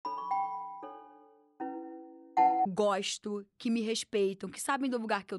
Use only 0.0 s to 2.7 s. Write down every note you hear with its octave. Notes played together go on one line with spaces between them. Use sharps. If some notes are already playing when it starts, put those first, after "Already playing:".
D4 A4 C#5 B5
C#6
G5 B5
D4 A4 C#5
C#4 E4 B4
C#4 E4 B4 F#5 A5